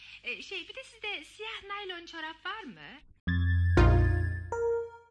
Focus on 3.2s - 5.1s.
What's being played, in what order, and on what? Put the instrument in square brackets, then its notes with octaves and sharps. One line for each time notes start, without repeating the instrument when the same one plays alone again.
[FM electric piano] F2 G#6 A6
[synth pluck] A#1 D#4 F4
[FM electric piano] A#4